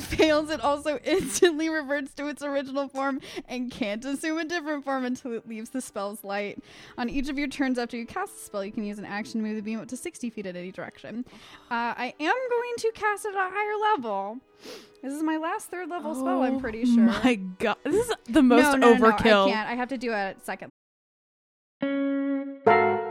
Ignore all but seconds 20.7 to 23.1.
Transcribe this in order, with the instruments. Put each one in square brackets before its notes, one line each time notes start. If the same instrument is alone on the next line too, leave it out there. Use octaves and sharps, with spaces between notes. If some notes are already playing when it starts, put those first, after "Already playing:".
[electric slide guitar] C#4
[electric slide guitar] G#2 F#4 [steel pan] A4 A#4 F5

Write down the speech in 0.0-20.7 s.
it fails, it also instantly reverts to its original form and can't assume a different form until it leaves the spell's light. On each of your turns after you cast the spell, you can use an action to move the beam up to 60 feet in any direction. Uh, I am going to cast it at a higher level. This is my last third level spell, I'm pretty sure. Oh My God, this is the most no, no, no, overkill. I can't. I have to do it at second